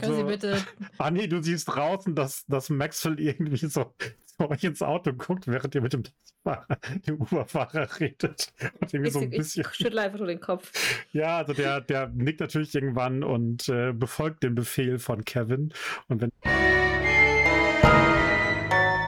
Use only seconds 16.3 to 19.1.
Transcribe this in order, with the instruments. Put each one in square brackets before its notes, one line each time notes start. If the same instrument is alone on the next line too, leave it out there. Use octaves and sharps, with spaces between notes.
[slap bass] C#2 G2 [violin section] E4 F#4 D5 [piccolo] A#6
[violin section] D4 A4 G#5 [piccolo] C7
[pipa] E3 [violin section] D#4 E4 D#5
[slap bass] C#3 G#3 A#3 [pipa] E3 G#4 A#4 [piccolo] C7
[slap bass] G#1 F2 [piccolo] B6
[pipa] F#3 [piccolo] A6